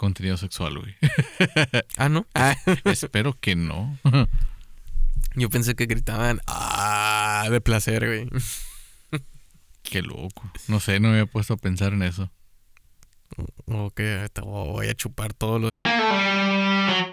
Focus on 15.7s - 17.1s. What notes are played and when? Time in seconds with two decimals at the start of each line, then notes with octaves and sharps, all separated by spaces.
15.86 A#3
15.99 A3
16.10 G3
16.88 F#3